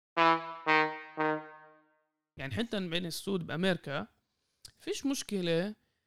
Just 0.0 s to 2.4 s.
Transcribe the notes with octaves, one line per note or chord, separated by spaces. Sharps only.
E3
D#3
D#3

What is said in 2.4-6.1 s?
يعني حتى بين السود بأمريكا فيش مشكلة